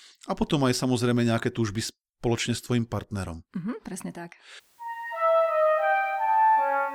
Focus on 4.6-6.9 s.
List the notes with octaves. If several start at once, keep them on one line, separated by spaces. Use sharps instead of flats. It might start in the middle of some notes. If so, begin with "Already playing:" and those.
A#5
E5
D#5
G5
A5
C#4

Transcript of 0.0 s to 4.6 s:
a potom aj samozrejme nejaké túžby spoločne s tvojim partnerom. Mhm, presne tak.